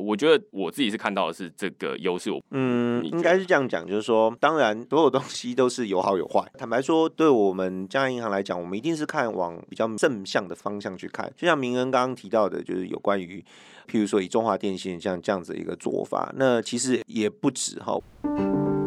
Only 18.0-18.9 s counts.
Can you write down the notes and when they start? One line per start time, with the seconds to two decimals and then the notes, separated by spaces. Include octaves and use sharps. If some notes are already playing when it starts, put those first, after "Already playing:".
18.24 D4
18.38 G3
18.53 D3
18.66 G3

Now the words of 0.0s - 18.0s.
我觉得我自己是看到的是这个优势。嗯，应该是这样讲，就是说，当然所有东西都是有好有坏。坦白说，对我们江南银行来讲，我们一定是看往比较正向的方向去看。就像明恩刚刚提到的，就是有关于。譬如说，以中华电信像这样子一个做法，那其实也不止哈。